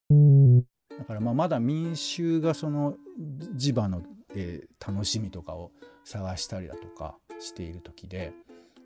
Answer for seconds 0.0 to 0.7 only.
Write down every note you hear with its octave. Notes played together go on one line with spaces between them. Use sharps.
D3
C#3
B2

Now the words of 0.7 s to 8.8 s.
だからまあまだ民衆がその地場の、えー楽しみとかを探したりだとかしている時で